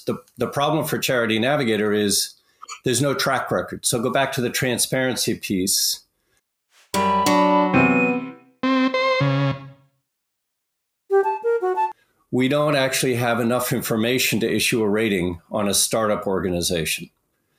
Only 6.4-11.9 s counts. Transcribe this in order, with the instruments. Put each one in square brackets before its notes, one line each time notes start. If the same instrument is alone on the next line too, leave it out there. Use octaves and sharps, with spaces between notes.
[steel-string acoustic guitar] F#2 G3 [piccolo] B5
[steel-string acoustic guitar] F#3 [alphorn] D4
[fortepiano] C3 E3 C5 [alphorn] B3 [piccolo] D#7
[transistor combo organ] C4
C5
C#3
[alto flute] G4
A5
A#4
F#4
A5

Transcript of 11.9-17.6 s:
We don't actually have enough information to issue a rating on a startup organization.